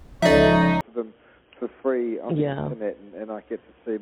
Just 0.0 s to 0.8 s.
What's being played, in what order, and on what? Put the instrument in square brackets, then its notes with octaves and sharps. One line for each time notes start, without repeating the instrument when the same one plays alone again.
[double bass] C#2 C#4 [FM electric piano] F3 A4 [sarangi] D#4 [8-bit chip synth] D5 E5